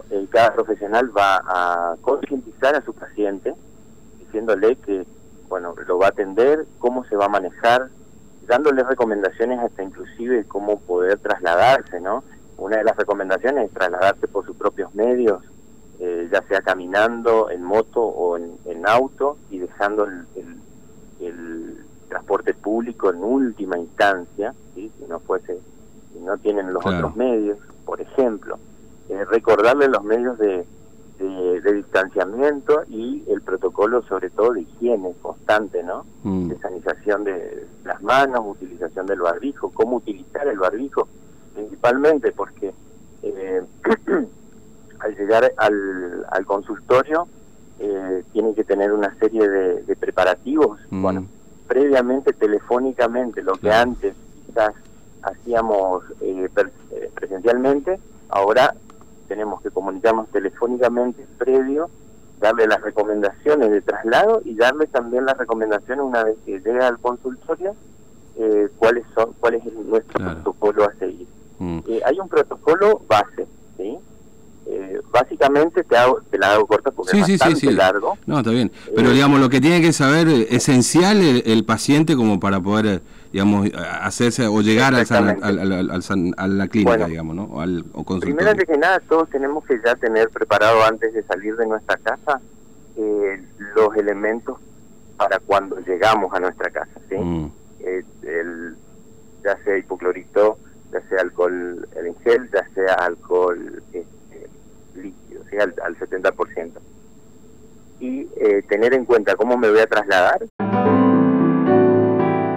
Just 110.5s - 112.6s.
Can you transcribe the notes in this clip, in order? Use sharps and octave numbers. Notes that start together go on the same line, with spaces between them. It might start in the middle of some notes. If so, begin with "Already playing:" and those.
A2 G3
G3 B3
A2 A3 C4
E3
E3
A2 D4 F#4
A2
E3 E4 G4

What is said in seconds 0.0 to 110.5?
cada profesional va a concientizar a su paciente, diciéndole que, bueno, lo va a atender, cómo se va a manejar, dándoles recomendaciones hasta inclusive cómo poder trasladarse, ¿no? Una de las recomendaciones es trasladarse por sus propios medios, eh, ya sea caminando, en moto o en, en auto y dejando el, el, el, transporte público en última instancia, ¿sí? si no fuese, si no tienen los claro. otros medios, por ejemplo, eh, recordarles los medios de, de, de, distanciamiento y el protocolo sobre todo de higiene constante, ¿no? Mm. De sanización de las manos, utilización del barbijo, cómo utilizar el barbijo, principalmente porque eh, al llegar al, al consultorio eh, tiene que tener una serie de, de preparativos, mm. bueno, previamente telefónicamente, lo que antes quizás hacíamos eh, eh, presencialmente, ahora tenemos que comunicarnos telefónicamente previo, darle las recomendaciones de traslado y darle también las recomendaciones una vez que llega al consultorio, eh, cuáles son, cuál es el, nuestro claro. protocolo a seguir. Mm. Eh, hay un protocolo base, básicamente te, hago, te la hago corta porque sí, es bastante sí, sí. largo. No, está bien. Pero eh, digamos, lo que tiene que saber esencial el, el, paciente como para poder, digamos, hacerse o llegar al, al, al, al, a la clínica, bueno, digamos, ¿no? O al o Primero que nada, todos tenemos que ya tener preparado antes de salir de nuestra casa eh, los elementos para cuando llegamos a nuestra casa, ¿sí? Mm. Eh, el, ya sea hipoclorito, ya sea alcohol en gel, ya sea alcohol... ¿sí? al, al 70%. Y eh, tener en cuenta cómo me voy a trasladar.